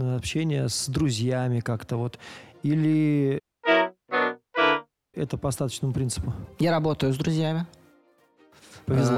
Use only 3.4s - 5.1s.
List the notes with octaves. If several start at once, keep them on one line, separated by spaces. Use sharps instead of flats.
F#3 B3 E4 A#4
B2 F#3 B3 D4 A#4
D3 A#3 E4 B4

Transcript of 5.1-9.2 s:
это по остаточному принципу? Я работаю с друзьями. Повезло.